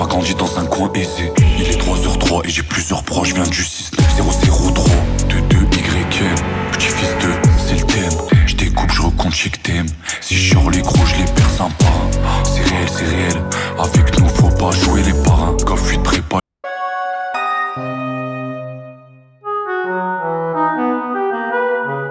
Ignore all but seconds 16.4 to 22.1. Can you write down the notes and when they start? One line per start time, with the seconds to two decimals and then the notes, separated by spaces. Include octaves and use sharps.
16.64 C#5 F#5
17.34 G4 D#6 A#6
17.76 C3 D#5
19.44 G#4
19.66 F#4
19.87 F#3
20.19 E3
20.55 D#4
20.76 B3
21.01 B3
21.14 G4
21.31 A#3
21.52 B4
21.85 C#3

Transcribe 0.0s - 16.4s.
grandi dans un coin aisé. Il est 3 sur 3 et j'ai plusieurs proches, viens du 6903. 2 2 YM, petit fils de, c'est le thème. Je découpe, je recompte, je que t'aimes. Si je les gros, je les perds sympa. C'est réel, c'est réel. Avec nous, faut pas jouer les parrains. Quand fuite prépa,